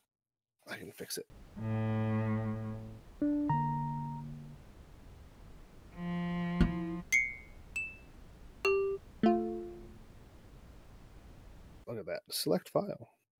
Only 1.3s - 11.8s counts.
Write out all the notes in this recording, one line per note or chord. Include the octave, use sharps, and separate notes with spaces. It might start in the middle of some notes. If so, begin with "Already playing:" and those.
A2
D4
D3 A#3 A#5
F3
E4
C7 C#7
E7
G4
A3 F4